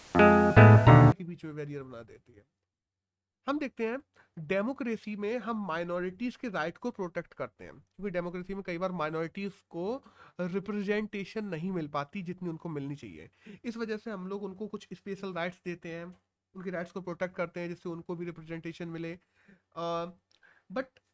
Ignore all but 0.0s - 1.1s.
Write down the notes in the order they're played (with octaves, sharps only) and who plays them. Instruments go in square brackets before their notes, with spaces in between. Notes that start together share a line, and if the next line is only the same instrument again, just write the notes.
[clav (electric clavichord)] F2 G#3
[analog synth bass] A2 [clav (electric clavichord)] G#3 A3 B3
[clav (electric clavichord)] D#2 D3 A#5 [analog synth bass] B2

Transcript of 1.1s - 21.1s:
के बीच में बैरियर बना देती है। हम देखते हैं डेमोक्रेसी में हम माइनॉरिटीज के राइट को प्रोटेक्ट करते हैं। क्योंकि डेमोक्रेसी में कई बार माइनॉरिटीज को रिप्रेजेंटेशन नहीं मिल पाती जितनी उनको मिलनी चाहिए। इस वजह से हम लोग उनको कुछ स्पेशल राइट्स देते हैं, उनके राइट्स को प्रोटेक्ट करते हैं, जिससे उनको भी रिप्रेजेंटेशन मिले। बट